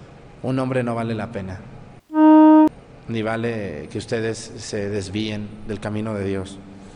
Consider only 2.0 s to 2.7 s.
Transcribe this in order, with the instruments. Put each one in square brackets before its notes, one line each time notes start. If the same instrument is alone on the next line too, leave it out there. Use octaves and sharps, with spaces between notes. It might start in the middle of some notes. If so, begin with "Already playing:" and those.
[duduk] D#4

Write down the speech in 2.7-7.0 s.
Ni vale que ustedes se desvíen del camino de Dios